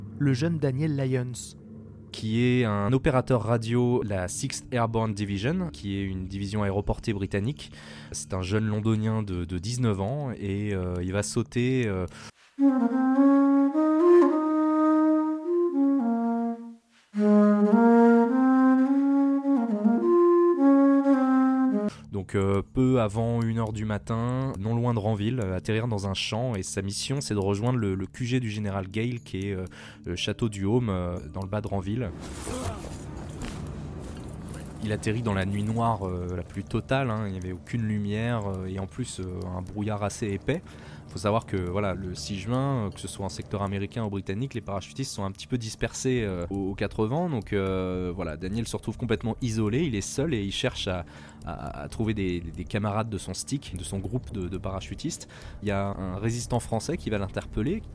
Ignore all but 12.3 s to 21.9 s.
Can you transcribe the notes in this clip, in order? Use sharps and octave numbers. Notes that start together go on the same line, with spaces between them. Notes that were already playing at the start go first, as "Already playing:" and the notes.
C#4
C4
A#3
C4
C#4
D#4
F4
C#4
D#4
F4
C#4
A#3
G#3
G#3
A#3
C4
C4
C#4
C#4
A#3
A#3
G#3
A#3
F4
C#4
C#4
C4
G#3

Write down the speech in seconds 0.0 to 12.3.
le jeune Daniel Lyons, qui est un opérateur radio, la 6th Airborne Division, qui est une division aéroportée britannique. C'est un jeune londonien de, 19 ans et euh, il va sauter euh,